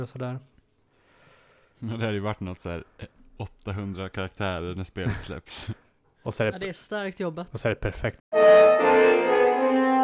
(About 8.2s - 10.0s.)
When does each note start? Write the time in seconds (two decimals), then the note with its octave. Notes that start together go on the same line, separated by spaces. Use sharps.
8.33 E2 A3 A4 D#5
8.79 F3 A#3 C4 D4 A4
9.26 B3 G#4
9.57 C4